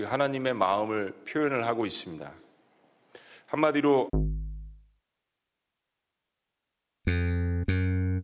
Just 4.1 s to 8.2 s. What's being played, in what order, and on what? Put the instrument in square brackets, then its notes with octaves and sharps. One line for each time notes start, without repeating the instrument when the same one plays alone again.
[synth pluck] G#1
[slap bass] F2
F#2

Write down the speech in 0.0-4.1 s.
하나님의 마음을 표현을 하고 있습니다. 한마디로